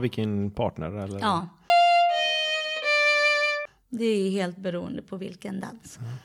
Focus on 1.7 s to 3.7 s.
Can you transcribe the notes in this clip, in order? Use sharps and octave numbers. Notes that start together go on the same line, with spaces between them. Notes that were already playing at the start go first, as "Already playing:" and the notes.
Already playing: F5
D#5
D5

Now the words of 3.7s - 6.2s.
det är helt beroende på vilken dans.